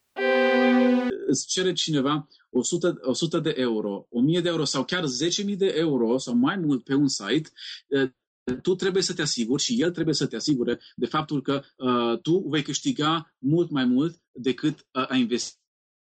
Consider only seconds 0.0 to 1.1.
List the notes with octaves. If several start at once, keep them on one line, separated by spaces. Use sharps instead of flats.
B3 G4 C5